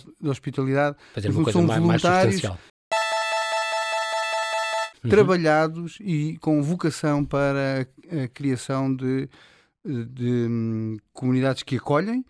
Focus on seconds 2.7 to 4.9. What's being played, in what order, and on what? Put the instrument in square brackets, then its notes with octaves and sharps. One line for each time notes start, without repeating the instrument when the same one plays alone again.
[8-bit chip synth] E5 A5